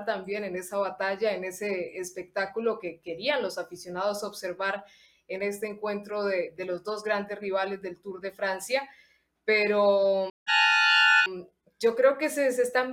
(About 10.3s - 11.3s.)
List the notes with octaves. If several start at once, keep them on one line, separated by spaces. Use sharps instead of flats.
G#5 A5 F6 F#6 A#6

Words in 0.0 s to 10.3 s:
también en esa batalla, en ese espectáculo que querían los aficionados observar en este encuentro de, los dos grandes rivales del Tour de Francia, pero